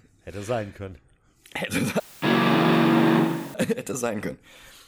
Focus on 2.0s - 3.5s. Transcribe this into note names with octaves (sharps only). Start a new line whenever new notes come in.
C#3 E3 F#3 A#3